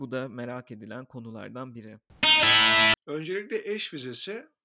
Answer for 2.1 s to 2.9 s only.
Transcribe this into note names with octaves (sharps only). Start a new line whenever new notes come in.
D#4
E4 A4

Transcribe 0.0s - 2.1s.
Bu da merak edilen konulardan biri.